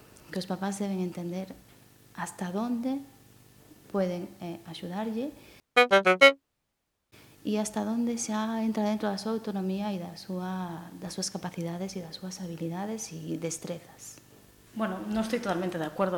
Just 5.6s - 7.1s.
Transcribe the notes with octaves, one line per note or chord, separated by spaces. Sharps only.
B3
G3
F#3
C#4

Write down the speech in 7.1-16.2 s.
e hasta onde xa entra dentro da súa autonomía e da súa, das súas capacidades e das súas habilidades e destrezas. Bueno, no estoy totalmente de acuerdo.